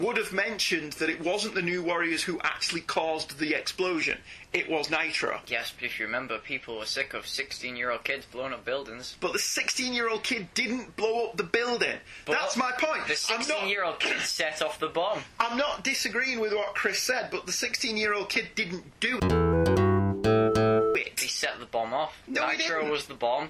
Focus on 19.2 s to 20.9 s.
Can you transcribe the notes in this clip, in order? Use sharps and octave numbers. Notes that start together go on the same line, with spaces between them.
F#2
E2 A4
B4
F#2
G2 F#4
A2 A4
A2